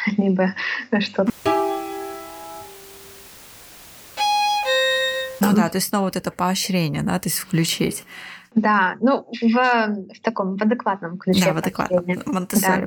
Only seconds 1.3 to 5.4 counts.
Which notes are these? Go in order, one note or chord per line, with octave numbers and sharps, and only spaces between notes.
E4 G4 G#5
G#5
C5 A#6